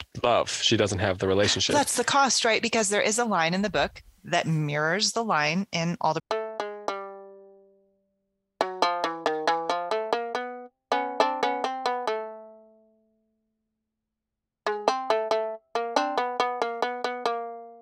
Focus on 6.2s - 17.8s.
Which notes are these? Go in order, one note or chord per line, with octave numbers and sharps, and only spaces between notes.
A3
G#3
G3
F#3
F3
E3
D#3
E3
F3
A3
A#3
B3
B3 C#4
C4 D4
B3 C#4
C4
B3
A3
G#3
C4
A3
A3
A#3
C4 D4
B3
B3
A#3
B3
B3
A#3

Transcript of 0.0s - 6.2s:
love. She doesn't have the relationship. That's the cost, right? Because there is a line in the book that mirrors the line in All the